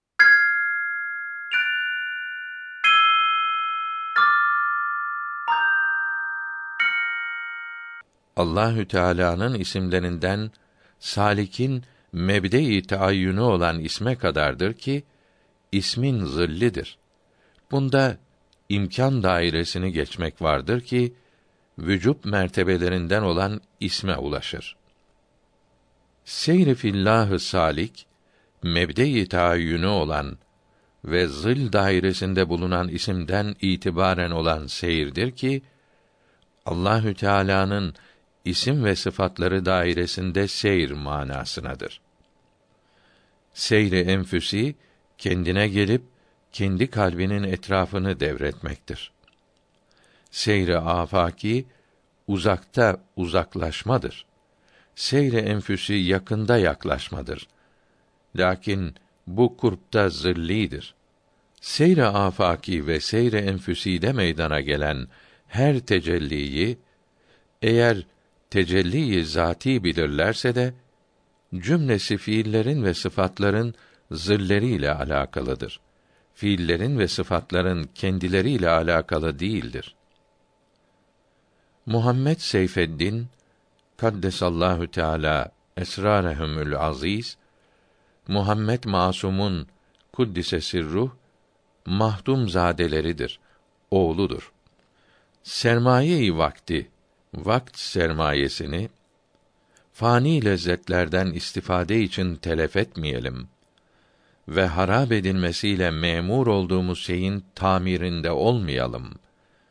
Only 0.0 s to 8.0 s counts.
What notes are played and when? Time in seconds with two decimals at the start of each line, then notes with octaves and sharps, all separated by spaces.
0.19 F6 G#6 C7
1.52 F#6 A6 D7 F7
2.84 E6 G#6 C7 D#7 G7
4.16 D6 F6 A6
5.48 A#5 D#6 G6
6.80 F6 A#6 C#7 F#7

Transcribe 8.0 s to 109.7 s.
Allahü Teala'nın isimlerinden salikin mebde-i taayyünü olan isme kadardır ki ismin zillidir. Bunda imkan dairesini geçmek vardır ki vücut mertebelerinden olan isme ulaşır. Seyri fillahı salik mebde-i taayyünü olan ve zil dairesinde bulunan isimden itibaren olan seyirdir ki Allahü Teala'nın isim ve sıfatları dairesinde seyir manasınadır. Seyri enfüsi kendine gelip kendi kalbinin etrafını devretmektir. Seyre afaki uzakta uzaklaşmadır. Seyre enfüsi yakında yaklaşmadır. Lakin bu kurpta zillidir. Seyre afaki ve seyre enfüside meydana gelen her tecelliyi eğer tecelliyi zati bilirlerse de cümlesi fiillerin ve sıfatların zilleriyle alakalıdır. Fiillerin ve sıfatların kendileriyle alakalı değildir. Muhammed Seyfeddin Kaddesallahu Teala esrarehumül aziz Muhammed Masum'un kuddise sirruh mahdum zadeleridir. Oğludur. Sermaye-i vakti, vakt sermayesini fani lezzetlerden istifade için telef etmeyelim ve harap edilmesiyle memur olduğumuz şeyin tamirinde olmayalım.